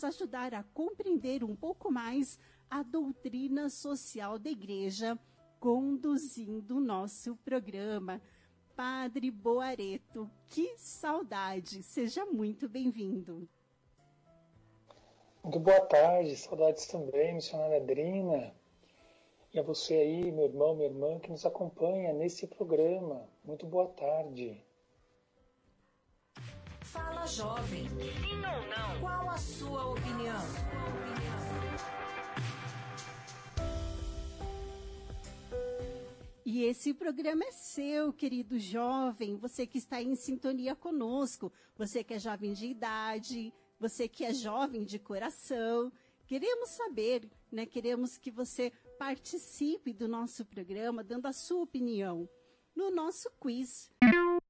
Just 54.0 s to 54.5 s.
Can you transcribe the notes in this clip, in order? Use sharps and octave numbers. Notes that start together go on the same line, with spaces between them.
B3
A3
F4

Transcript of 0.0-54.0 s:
ajudar a compreender um pouco mais a doutrina social da Igreja, conduzindo nosso programa. Padre Boareto. Que saudade! Seja muito bem-vindo. Muito boa tarde, saudades também, missionária Adrina. E a você aí, meu irmão, minha irmã, que nos acompanha nesse programa. Muito boa tarde. Fala jovem. Sim ou não? Qual a sua opinião? E esse programa é seu, querido jovem, você que está em sintonia conosco, você que é jovem de idade, você que é jovem de coração. Queremos saber, né? Queremos que você participe do nosso programa, dando a sua opinião no nosso quiz.